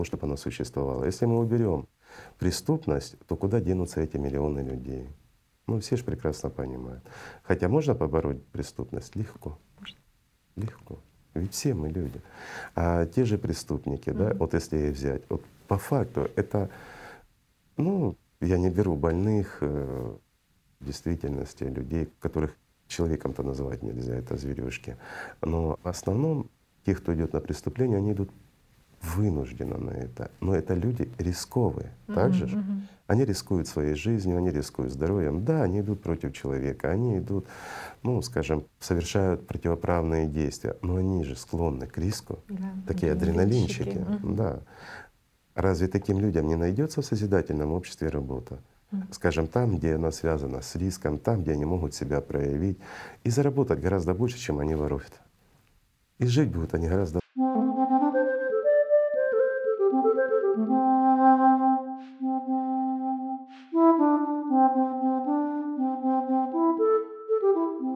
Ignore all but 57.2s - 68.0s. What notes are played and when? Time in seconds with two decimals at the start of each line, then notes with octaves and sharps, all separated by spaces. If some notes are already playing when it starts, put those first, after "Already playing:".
57.36 C4
57.55 A3
57.62 C4
57.75 C4
57.88 C4
58.00 D4
58.13 C5
58.26 C5
58.38 C5
58.51 A4
58.64 D5
58.90 D5
59.15 C5
59.33 A4
59.40 C5
59.65 A4
59.78 G4
59.91 C4
60.03 A4
60.17 C5
60.29 A4
60.42 G4
60.55 A3
60.68 C4
62.20 C4
62.46 C4
63.73 E4
63.98 D4
64.24 D4
64.49 C4
64.74 C4
65.00 C4
65.25 D4
65.77 C4
66.02 C4
66.27 C4
66.53 E4
66.78 A4
67.29 A4
67.42 G4
67.55 E4
67.80 C4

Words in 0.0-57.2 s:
чтобы она существовала. Если мы уберем преступность, то куда денутся эти миллионы людей? Ну, все же прекрасно понимают. Хотя можно побороть преступность? Легко. Можно. Легко. Ведь все мы люди. А те же преступники, mm-hmm. да, вот если взять, вот по факту это, ну, я не беру больных, э, в действительности людей, которых человеком-то называть нельзя, это зверюшки. Но в основном те, кто идет на преступление, они идут вынужденно на это. Но это люди рисковые, mm-hmm, так же? Mm-hmm. Они рискуют своей жизнью, они рискуют здоровьем. Да, они идут против человека, они идут, ну, скажем, совершают противоправные действия, но они же склонны к риску, да, такие адреналинчики. Mm-hmm. Да. Разве таким людям не найдется в созидательном обществе работа? Скажем, там, где она связана с риском, там, где они могут себя проявить и заработать гораздо больше, чем они воруют. И жить будут они гораздо